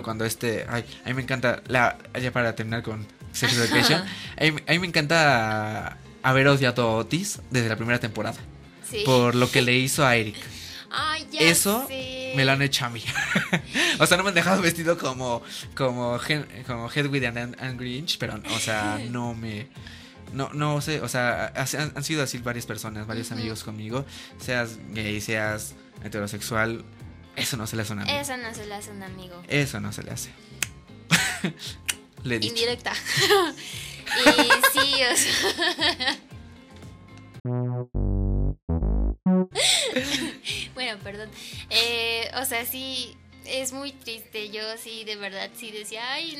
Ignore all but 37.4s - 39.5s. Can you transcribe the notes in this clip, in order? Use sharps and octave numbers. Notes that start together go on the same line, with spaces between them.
B2
G1
E2
G#1
F#3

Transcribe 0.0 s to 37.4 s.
cuando este. Ay, a mí me encanta. La, ya para terminar con Sex Education. A mí, a mí me encanta haber odiado a Otis desde la primera temporada. Sí. Por lo que le hizo a Eric. Ay, ya Eso sé. me lo han hecho a mí. o sea, no me han dejado vestido como. Como, como Hedwig and, and Grinch. Pero, o sea, no me. No, no sé, o sea, ha- han, han sido así varias personas, varios amigos conmigo. Seas gay, seas heterosexual. Eso no se le hace a un amigo. Eso no se le hace a un amigo. Eso no se le hace. le. Indirecta. Y sí, o sea.